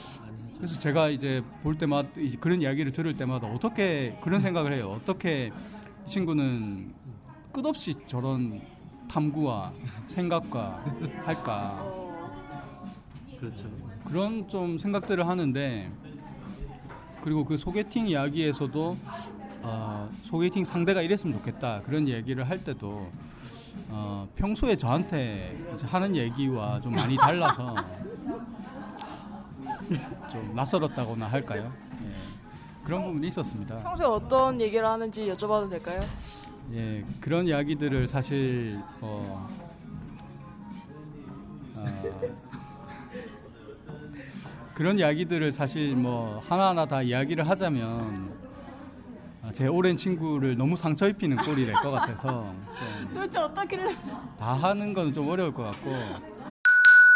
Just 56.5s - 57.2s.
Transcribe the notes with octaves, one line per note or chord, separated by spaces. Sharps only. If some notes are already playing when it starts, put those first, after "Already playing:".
F#6
F#6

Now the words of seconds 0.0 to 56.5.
그래서 제가 이제 볼 때마다 이제 그런 이야기를 들을 때마다 어떻게 그런 생각을 해요. 어떻게 이 친구는 끝없이 저런 탐구와 생각과 할까. 그렇죠. 그런 좀 생각들을 하는데 그리고 그 소개팅 이야기에서도 어, 소개팅 상대가 이랬으면 좋겠다 그런 얘기를 할 때도 어, 평소에 저한테 하는 얘기와 좀 많이 달라서 좀 낯설었다고나 할까요? 예. 그런 부분이 있었습니다. 평소에 어떤 얘기를 하는지 여쭤봐도 될까요? 예, 그런 이야기들을 사실 어, 어, 그런 이야기들을 사실 뭐 하나하나 다 이야기를 하자면 아, 제 오랜 친구를 너무 상처 입히는 꼴이 될 것 같아서 좀 도대체 어떻게를? 다 하는 건 좀 어려울 것 같고